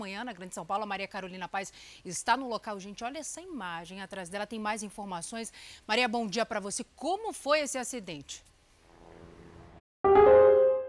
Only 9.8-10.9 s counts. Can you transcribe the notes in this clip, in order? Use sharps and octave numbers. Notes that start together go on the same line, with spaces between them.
G4
G#4
C5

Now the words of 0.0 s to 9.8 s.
manhã na Grande São Paulo. A Maria Carolina Paz está no local. Gente, olha essa imagem atrás dela, tem mais informações. Maria, bom dia para você. Como foi esse acidente?